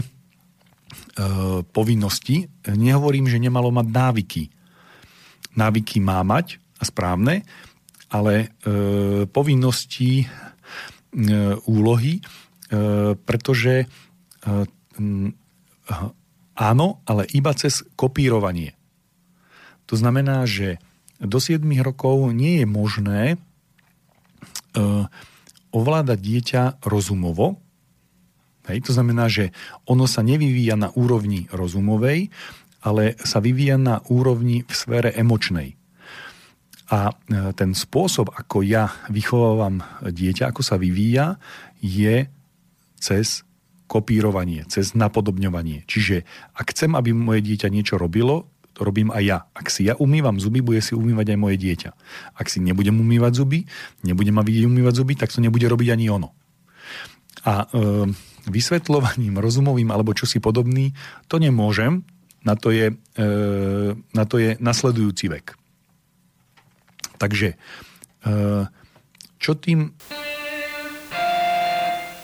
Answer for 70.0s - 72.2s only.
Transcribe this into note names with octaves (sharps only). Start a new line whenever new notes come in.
D4
F3 E4 F5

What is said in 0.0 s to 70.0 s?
e, povinnosti. Nehovorím, že nemalo mať návyky. Návyky má mať a správne, ale e, povinnosti, e, úlohy, e, pretože e, áno, ale iba cez kopírovanie. To znamená, že do 7 rokov nie je možné e, ovládať dieťa rozumovo. Hej, to znamená, že ono sa nevyvíja na úrovni rozumovej, ale sa vyvíja na úrovni v sfére emočnej. A e, ten spôsob, ako ja vychovávam dieťa, ako sa vyvíja, je cez kopírovanie, cez napodobňovanie. Čiže ak chcem, aby moje dieťa niečo robilo, to robím aj ja. Ak si ja umývam zuby, bude si umývať aj moje dieťa. Ak si nebudem umývať zuby, nebudem ma vidieť umývať zuby, tak to nebude robiť ani ono. A e, vysvetľovaním rozumovým alebo čosi podobný, to nemôžem, na to je, e, na to je nasledujúci vek. Takže e, čo tým,